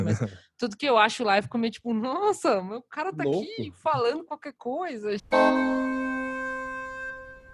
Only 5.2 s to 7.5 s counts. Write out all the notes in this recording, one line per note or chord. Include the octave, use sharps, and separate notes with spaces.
A3 C4 D#4 C5 C#7
C5